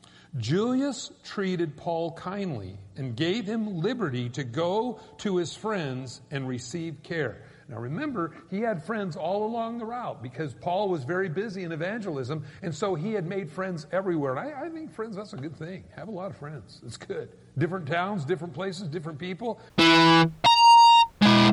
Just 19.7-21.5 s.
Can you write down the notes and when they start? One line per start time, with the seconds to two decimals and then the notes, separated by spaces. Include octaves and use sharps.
19.79 E3
20.46 A#5
21.22 G#3 E4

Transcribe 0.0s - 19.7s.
Julius treated Paul kindly and gave him liberty to go to his friends and receive care. Now remember, he had friends all along the route because Paul was very busy in evangelism, and so he had made friends everywhere. And I, I think friends, that's a good thing. Have a lot of friends. It's good. Different towns, different places, different people.